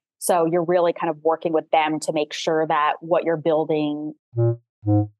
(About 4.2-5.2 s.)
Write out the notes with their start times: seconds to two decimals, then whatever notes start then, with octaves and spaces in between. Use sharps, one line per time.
4.35 A#2
4.85 G#2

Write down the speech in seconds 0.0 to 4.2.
So you're really kind of working with them to make sure that what you're building